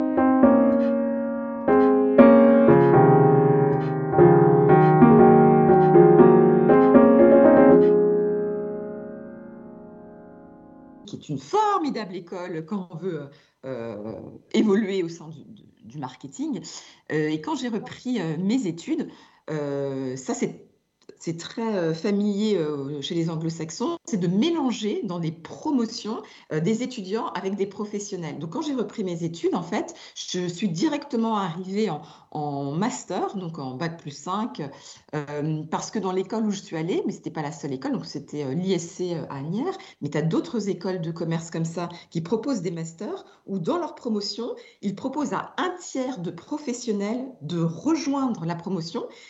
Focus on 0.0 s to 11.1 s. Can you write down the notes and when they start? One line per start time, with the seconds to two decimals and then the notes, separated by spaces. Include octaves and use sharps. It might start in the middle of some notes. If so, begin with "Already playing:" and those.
Already playing: C4 D#4
0.17 C4 D#4
0.43 A#3 C#4
1.68 G#3 C4
2.18 A#3 C#4
2.68 C#3 F3
2.93 C3 D#3
4.12 D#3
4.18 C#3 F3
4.69 D#3 F#3
5.02 A#3
5.10 G#3
5.19 D#3 F#3
5.69 D#3 F#3
5.94 F3 G#3
6.19 F#3 A#3
6.69 G#3 C4
6.94 A#3 C#4
7.19 C#4 F4
7.32 C#4 F4
7.44 C4 D#4
7.57 G#3 C4
7.69 F3 G#3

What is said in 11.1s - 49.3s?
qui est une formidable école quand on veut euh, évoluer au sein du, marketing. Euh, et quand j'ai repris euh, mes études, ça c'est c'est très euh, familier euh, chez les anglo-saxons, c'est de mélanger dans des promotions euh, des étudiants avec des professionnels. Donc quand j'ai repris mes études, en fait, je suis directement arrivée en, master, donc en bac plus 5, parce que dans l'école où je suis allée, mais ce n'était pas la seule école, donc c'était l'ISC à Agnières, mais tu as d'autres écoles de commerce comme ça qui proposent des masters, où dans leur promotion, ils proposent à un tiers de professionnels de rejoindre la promotion